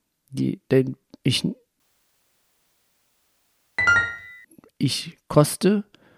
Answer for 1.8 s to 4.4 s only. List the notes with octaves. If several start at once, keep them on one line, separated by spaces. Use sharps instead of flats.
B6
F6
A#6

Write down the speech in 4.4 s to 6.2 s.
ich koste